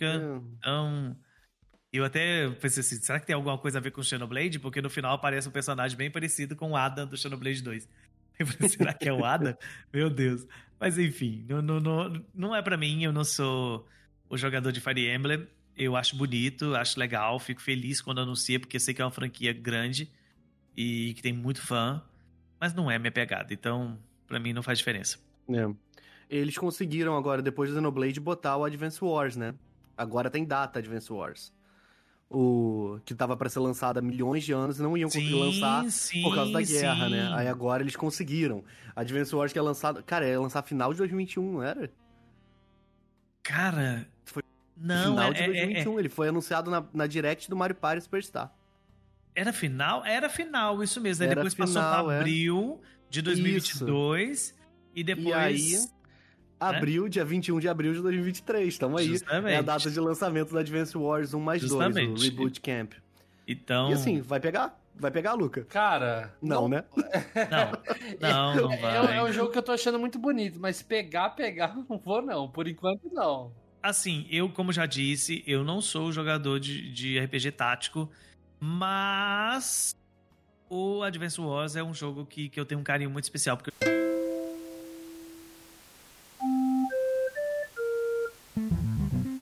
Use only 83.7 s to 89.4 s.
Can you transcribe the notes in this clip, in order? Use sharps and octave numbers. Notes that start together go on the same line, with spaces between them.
E4 C5
C4
C5
D5
A#4
A3
G#1 D#2 E3 F3
A2
D2 G3
F#1 B2 F#3 B3
C4